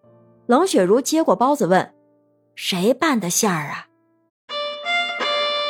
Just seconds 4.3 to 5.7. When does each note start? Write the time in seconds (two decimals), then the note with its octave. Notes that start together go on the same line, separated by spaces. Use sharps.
4.49 D5
4.85 F5
5.19 D5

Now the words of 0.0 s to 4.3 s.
冷雪茹接过包子，问：“谁拌的馅儿啊？”